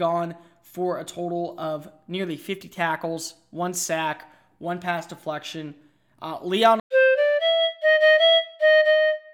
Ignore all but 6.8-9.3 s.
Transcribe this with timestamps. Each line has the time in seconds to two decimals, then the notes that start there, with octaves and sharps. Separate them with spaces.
6.92 C5
7.16 D5
7.40 E5
7.82 D#5
8.00 D#5
8.19 E5
8.60 D#5
8.85 D#5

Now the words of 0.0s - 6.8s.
gone for a total of nearly 50 tackles, one sack, one pass deflection. Uh, Leon